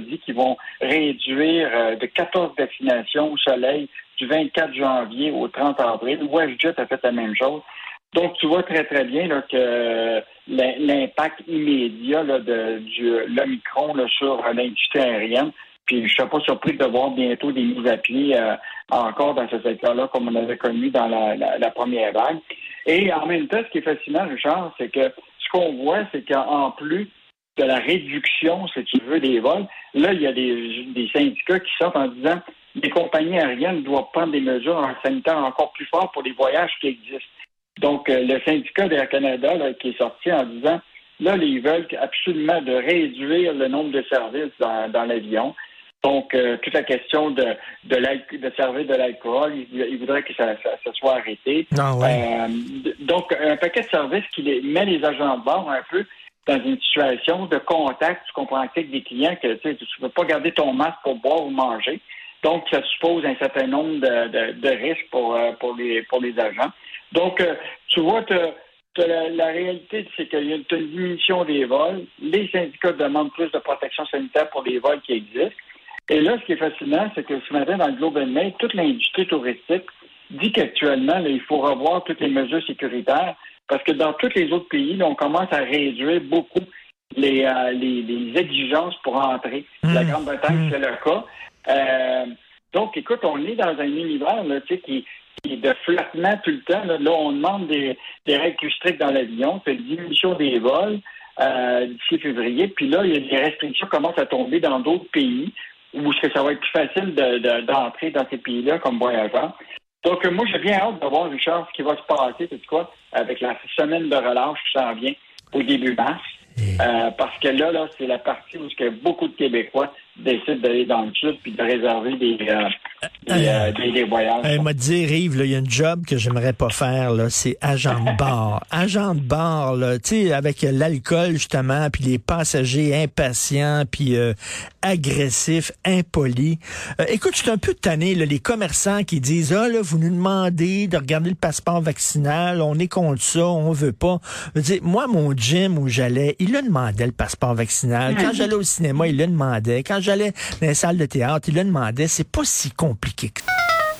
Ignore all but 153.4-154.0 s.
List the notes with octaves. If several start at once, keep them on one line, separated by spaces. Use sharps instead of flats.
F#5
F5
E5
D#5